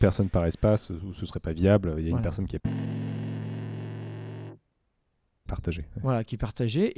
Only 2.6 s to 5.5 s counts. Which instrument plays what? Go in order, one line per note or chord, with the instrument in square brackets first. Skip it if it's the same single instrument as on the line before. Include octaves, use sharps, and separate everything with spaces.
[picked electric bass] A2 D#3 A3 C4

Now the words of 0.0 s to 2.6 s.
personne par espace, où ce serait pas viable, il y a une personne qui est